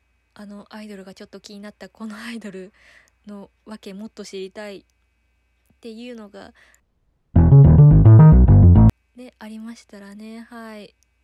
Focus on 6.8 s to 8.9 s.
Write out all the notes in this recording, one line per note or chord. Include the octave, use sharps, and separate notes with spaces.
E1
C#3
D#1
D3
G#1
A2
D#3
B1
G1
F2
A1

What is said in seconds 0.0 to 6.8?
あの、アイドルがちょっと気になったこのアイドルのわけもっと知りたいっていうのが